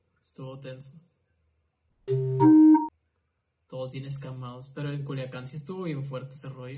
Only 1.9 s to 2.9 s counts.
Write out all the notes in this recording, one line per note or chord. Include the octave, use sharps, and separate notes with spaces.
C3
D#4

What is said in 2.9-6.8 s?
todos bien escamados. Pero en Culiacán sí estuvo bien fuerte ese rollo.